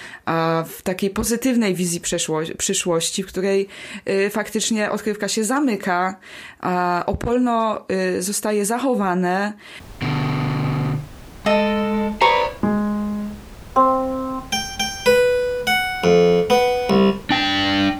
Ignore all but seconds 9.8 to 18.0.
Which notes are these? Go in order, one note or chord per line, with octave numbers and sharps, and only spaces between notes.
B2 D3
G#3 A4 D#5
B4 C5 D5 A#5 C#6
G#3
C4
G5
G5
B4
F#5
F2
B3
C2
D4 G5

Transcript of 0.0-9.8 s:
a w takiej pozytywnej wizji przyszłości, w której y, faktycznie odkrywka się zamyka, a Opolno y, zostaje zachowane